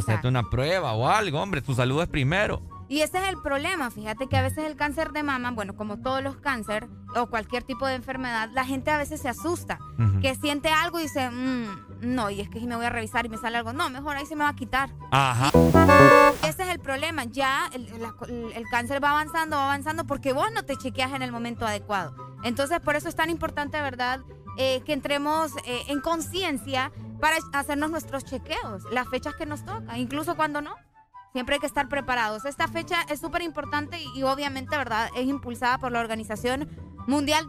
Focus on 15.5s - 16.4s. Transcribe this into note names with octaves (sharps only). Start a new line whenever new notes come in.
E2 B4
F#2 E4
D4 C#5 A5
C#3
B4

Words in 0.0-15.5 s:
a hacerte una prueba o algo, hombre, tu salud es primero. Y ese es el problema. Fíjate que a veces el cáncer de mama, bueno, como todos los cáncer o cualquier tipo de enfermedad, la gente a veces se asusta. Que siente algo y dice, "Mm, no, y es que si me voy a revisar y me sale algo, no, mejor ahí se me va a quitar. Ajá.